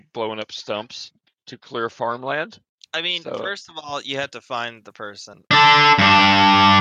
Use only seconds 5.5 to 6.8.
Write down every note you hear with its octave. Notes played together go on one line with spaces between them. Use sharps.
D4 A4
G2 D4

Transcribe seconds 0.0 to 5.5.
blowing up stumps to clear farmland. I mean, So- first of all, you had to find the person,